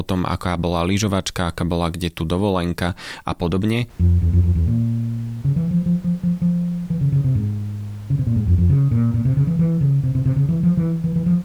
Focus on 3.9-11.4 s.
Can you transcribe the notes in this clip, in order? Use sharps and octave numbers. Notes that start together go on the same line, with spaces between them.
F2
E2
F2
F2
E2
A#2
C#3
E3
F3
F3
F3
F3
F3
E3
C#3
C#3
C3
G#2
C#3
C3
A#2
G#2
F2
F2
C#3
A#2
A#2
C3
C#3
E3
E3
C#3
C3
C3
C3
C#3
E3
F3
E3
E3
E3
F3